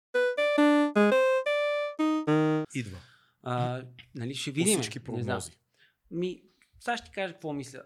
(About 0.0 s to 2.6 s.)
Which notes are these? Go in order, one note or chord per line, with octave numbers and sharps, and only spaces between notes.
B4
D5
D4
G#3
C5
D5
D#4
D#3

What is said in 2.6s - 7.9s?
Идва. А, нали, ще По видим. всички прогнози. Ми, сега ще ти кажа какво мисля.